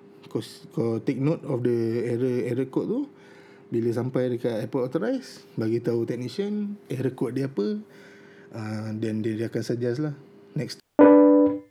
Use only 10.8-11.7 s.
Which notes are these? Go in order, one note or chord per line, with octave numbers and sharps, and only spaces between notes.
D4 B4